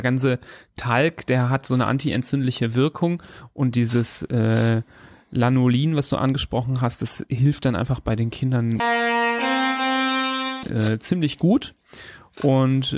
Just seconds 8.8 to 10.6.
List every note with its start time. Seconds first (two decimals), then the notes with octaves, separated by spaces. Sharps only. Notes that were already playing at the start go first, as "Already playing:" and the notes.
Already playing: A#3
9.40 C4
9.78 C4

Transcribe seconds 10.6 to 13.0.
äh, ziemlich gut. Und